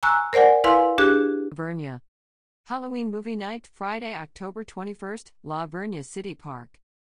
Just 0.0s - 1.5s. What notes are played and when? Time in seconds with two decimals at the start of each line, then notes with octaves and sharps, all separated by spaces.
0.03 G#5 A#5 C#6 E6 F#6
0.33 A#4 C5 D5 F#5 G#5
0.64 E4 B4 F5 G#5 C6
0.98 D4 G4 G#4 F#6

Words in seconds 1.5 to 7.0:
Vernia. Halloween Movie Night, Friday, October 21st, La Vernia City Park.